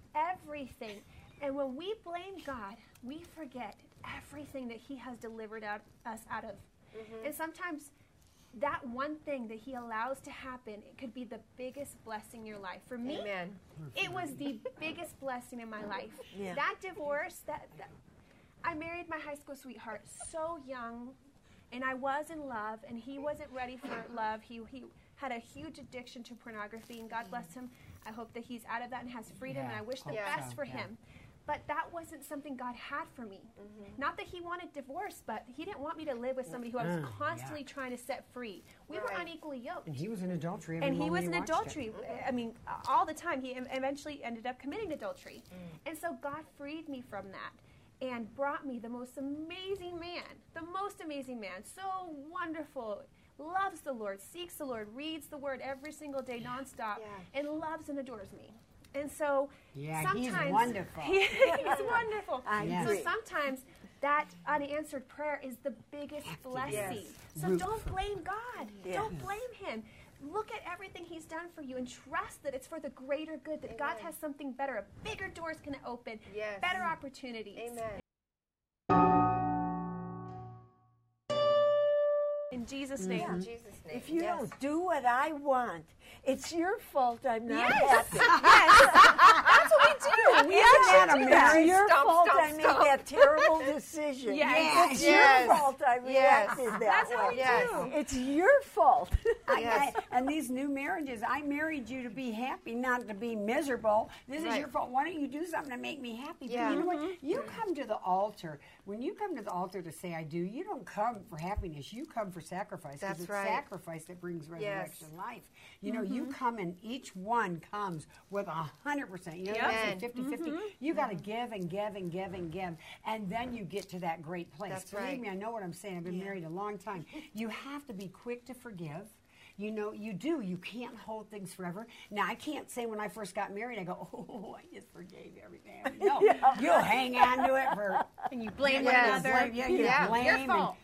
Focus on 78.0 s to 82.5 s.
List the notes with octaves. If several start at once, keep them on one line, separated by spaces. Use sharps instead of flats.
A#1 F#4 A5 D#6
D5